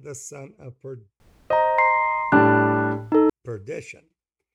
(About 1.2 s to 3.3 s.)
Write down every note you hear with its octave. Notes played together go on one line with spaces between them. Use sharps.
C5 D#5 A#5
A#5 C6 C7
A2 G3 D4 A5 F#6
D#4 A4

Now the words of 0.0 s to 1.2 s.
the son of per-